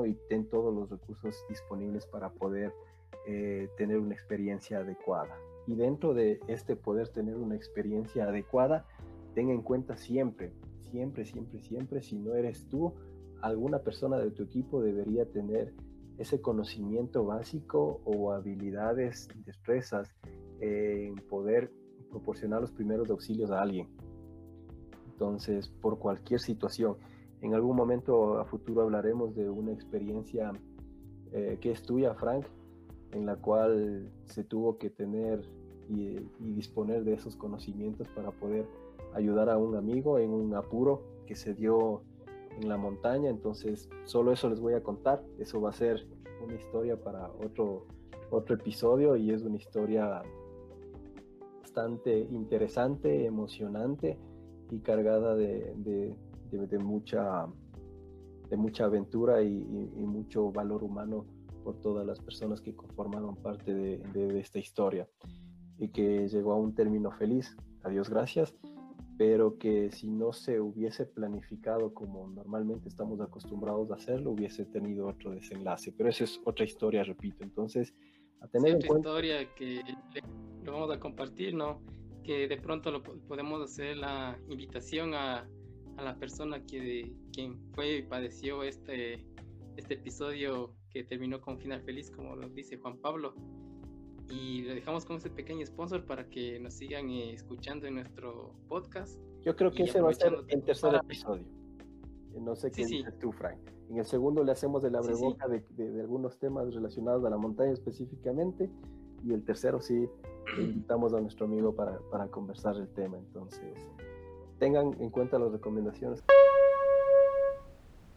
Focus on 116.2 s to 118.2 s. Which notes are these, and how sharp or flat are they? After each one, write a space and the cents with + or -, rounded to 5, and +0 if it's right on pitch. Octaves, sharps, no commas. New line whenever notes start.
C#5 -10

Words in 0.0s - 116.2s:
y ten todos los recursos disponibles para poder eh, tener una experiencia adecuada. Y dentro de este poder tener una experiencia adecuada, ten en cuenta siempre, siempre, siempre, siempre, si no eres tú, alguna persona de tu equipo debería tener ese conocimiento básico o habilidades, destrezas en poder proporcionar los primeros auxilios a alguien. Entonces, por cualquier situación, en algún momento a futuro hablaremos de una experiencia eh, que es tuya, Frank, en la cual se tuvo que tener y, disponer de esos conocimientos para poder ayudar a un amigo en un apuro que se dio en la montaña. Entonces, solo eso les voy a contar. Eso va a ser una historia para otro, otro episodio y es una historia bastante interesante, emocionante y cargada de, de, mucha, de mucha aventura y, mucho valor humano por todas las personas que conformaron parte de, esta historia y que llegó a un término feliz, a Dios gracias, pero que si no se hubiese planificado como normalmente estamos acostumbrados a hacerlo, hubiese tenido otro desenlace. Pero esa es otra historia, repito. Entonces, a tener en cuenta... historia que lo vamos a compartir, ¿no? Que de pronto lo podemos hacer la invitación a, a la persona que quien fue y padeció este, este episodio que terminó con final feliz, como lo dice Juan Pablo. Y lo dejamos con ese pequeño sponsor para que nos sigan eh, escuchando en nuestro podcast. Yo creo que ese va a ser el tercer episodio. Eh, no sé qué dices tú, Frank. En el segundo le hacemos el abreboca de, de, algunos temas relacionados a la montaña específicamente. Y el tercero sí invitamos a nuestro amigo para, para conversar el tema. Entonces, tengan en cuenta las recomendaciones